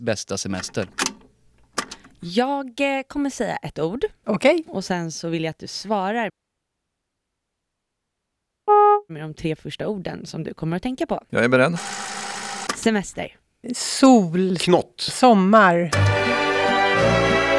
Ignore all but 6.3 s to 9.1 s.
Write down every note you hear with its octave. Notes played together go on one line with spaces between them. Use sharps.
G#4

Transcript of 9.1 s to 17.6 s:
med de tre första orden som du kommer att tänka på. Jag är beredd. Semester. Sol. Knott. Sommar.